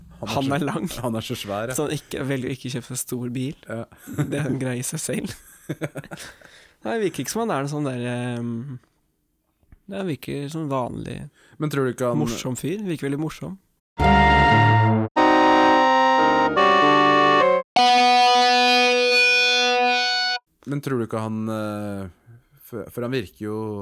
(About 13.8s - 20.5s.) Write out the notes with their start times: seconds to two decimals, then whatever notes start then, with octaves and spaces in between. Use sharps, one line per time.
14.00 C#2 D3 G3 F5 A#5
14.51 A2
15.17 C4 D#4 F#4 D5 A#5
16.19 D2 D#4 A#4
16.56 G3 C4 C#4 F#4 D5
16.82 D3 G3 A4
17.40 F#3 C5 C#5
17.77 B4 F#5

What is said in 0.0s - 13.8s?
Han er så, lang. Han er så svær, ja. Så han ikke, velger å ikke kjøpe en stor bil. ja. Det er en greie i seg selv. Nei, det virker ikke som han er en sånn derre um, Det virker som vanlig, Men tror du ikke han morsom fyr. Virker veldig morsom.